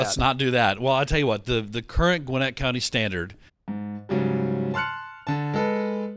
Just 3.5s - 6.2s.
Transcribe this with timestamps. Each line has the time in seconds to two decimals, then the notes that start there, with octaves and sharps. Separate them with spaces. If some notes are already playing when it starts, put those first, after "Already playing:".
3.68 G#2
4.09 G#2 C#3 F#3 G3
4.74 A5 C6 F6 F#6 C#7
5.27 D3 A5
5.54 G#3 A4 B4